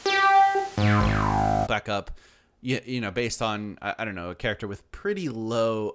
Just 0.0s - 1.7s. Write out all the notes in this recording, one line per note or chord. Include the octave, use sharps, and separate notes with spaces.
G4
G#2
G#1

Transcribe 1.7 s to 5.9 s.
back up, you, you know, based on I, I don't know, a character with pretty low